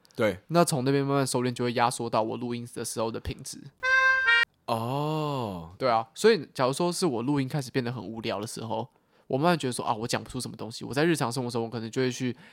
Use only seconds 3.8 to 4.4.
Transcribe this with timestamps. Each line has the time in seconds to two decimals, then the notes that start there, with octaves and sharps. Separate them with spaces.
3.84 C5
4.27 A#4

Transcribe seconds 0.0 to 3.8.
对，那从那边慢慢收敛，就会压缩到我录音的时候的品质。